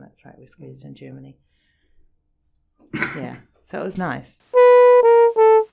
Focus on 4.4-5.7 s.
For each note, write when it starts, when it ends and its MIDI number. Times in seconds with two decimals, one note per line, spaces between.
4.55 4.98 71
5.03 5.27 70
5.37 5.58 69